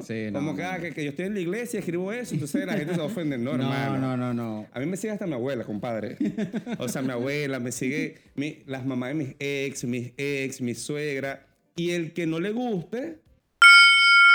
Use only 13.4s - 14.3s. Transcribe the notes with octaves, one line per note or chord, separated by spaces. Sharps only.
F6 C#7